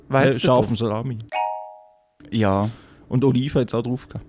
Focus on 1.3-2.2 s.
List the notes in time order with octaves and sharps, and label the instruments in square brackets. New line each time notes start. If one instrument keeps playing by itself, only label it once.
[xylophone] D#5 F#5 G#5 A#5